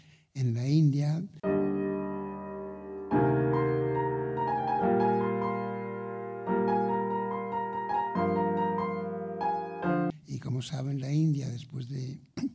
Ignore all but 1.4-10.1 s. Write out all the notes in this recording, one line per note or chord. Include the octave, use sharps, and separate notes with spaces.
D#2 D3 G3 D#5
D2 C3 D#3 A#3 G#5
C6
A#5
A#5
G#5
G5
G#5
A#2 G3 A#3 G5
G#5
C6
C6
A#2 G3 A#3 A#5
G#5
A#5
A#5
C6
A#5
A#5
G#5
A#5
G2 F3 A#3 C6
A#5
A#5
C6
G#5
D3 F3 C5